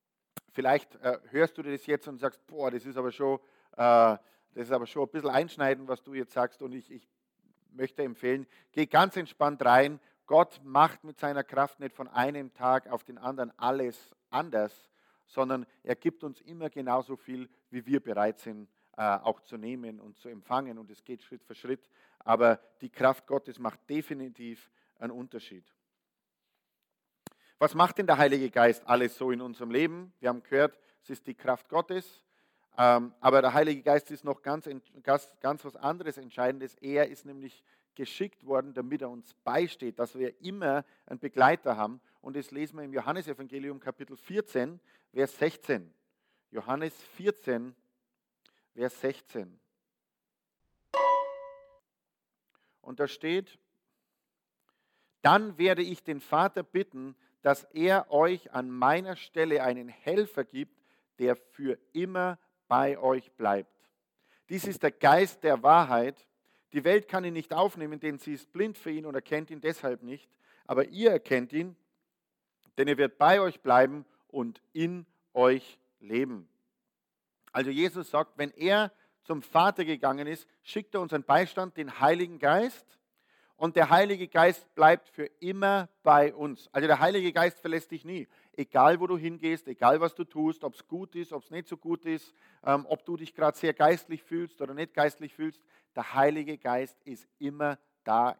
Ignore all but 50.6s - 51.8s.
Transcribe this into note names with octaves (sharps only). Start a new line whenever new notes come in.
C#5 B5